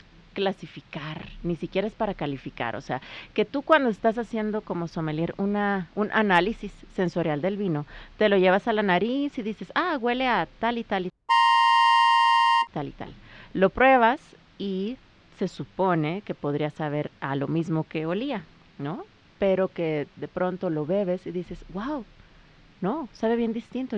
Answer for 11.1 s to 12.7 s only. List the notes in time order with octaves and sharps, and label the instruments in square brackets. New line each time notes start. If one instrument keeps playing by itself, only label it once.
[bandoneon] A#5 C6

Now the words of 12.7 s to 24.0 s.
tal y tal. Lo pruebas y se supone que podría saber a lo mismo que olía, ¿no? Pero que de pronto lo bebes y dices, wow, no, sabe bien distinto.